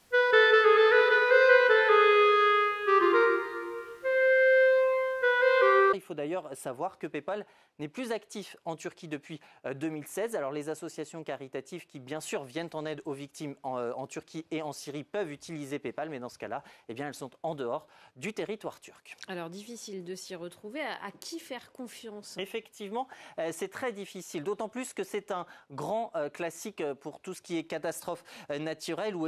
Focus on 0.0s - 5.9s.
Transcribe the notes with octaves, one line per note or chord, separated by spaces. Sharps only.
B4
A4
A4
G#4
A4
B4
B4
C5
B4
A4
G#4
G4
F4
A#4
C5
B4
C5
G4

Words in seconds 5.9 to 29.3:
Il faut d'ailleurs savoir que PayPal n'est plus actif en Turquie depuis 2016. Euh, Alors les associations caritatives qui bien sûr viennent en aide aux victimes euh, en, Turquie et en Syrie peuvent utiliser PayPal, mais dans ce cas-là, eh bien elles sont en dehors du territoire turc. Alors difficile de s'y retrouver. À, qui confiance Effectivement, euh, c'est très difficile. D'autant plus que c'est un grand classique pour tout ce qui est catastrophe naturelle ou